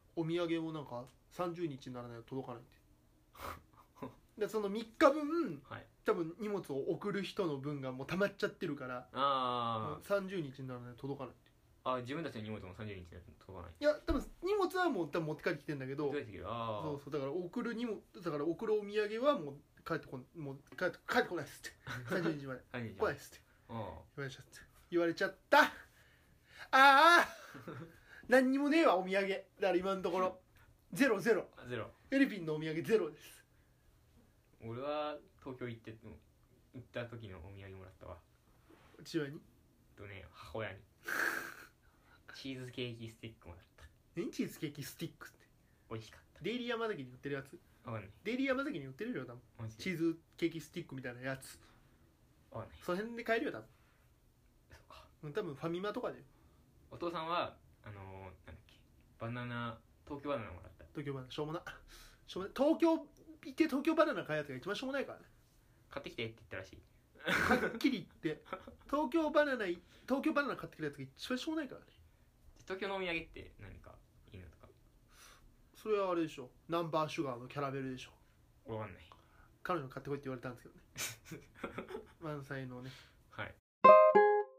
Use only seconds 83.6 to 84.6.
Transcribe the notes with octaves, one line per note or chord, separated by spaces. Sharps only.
C5 D#5
G#4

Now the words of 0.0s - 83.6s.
お土産もなんか30日にならないと届かないって で その3日分はい。多分荷物を送る人の分がもう溜まっちゃってるからあ30日にならないと届かない。って ああ自分たちの荷物も30日に 届かない。いや多分荷物はもう多分持って帰ってきてんだけど届いてきる。ああ。そうそうだから送る荷物だから送るお土産はもう帰ってこんもう帰って帰ってこないっすって。30日まで30日来ないっすって。あ言われちゃった言われちゃった。ああ。何にもねえわお土産。だから今のところ。ゼロゼロ。あゼロ。フィリピンのお土産ゼロです。俺は東京行って行った時のお土産もらったわ。父親に？とね母親にチーズケーキスティックもらった。何？チーズケーキスティックって。美味しかっデイリー山崎に売ってるやつ？たわかんない。デイリー山崎に売ってるよ多分。マジチーズケーキスティックみたいなやつ。わかんない。その辺で買えるよ多分。そうか。うん多分ファミマとかで。お父さんはあのー、なんだっけ？バナナ東京バナナもらった。東京バナナ。しょうもな。しょうもな。東京行って東京バナナ買うやつが一番しょうもないからね。買ってきてって言ったらしい。はっきり言って。東京バナナい東京バナナ買ってくるやつが一番しょうもないからね東京のお土産って何かいいのとか？それはあれでしょ。ナンバーシュガーのキャラメルでしょ。わかんない。彼女に買ってこいって言われたんですけどね。満載のね。はい。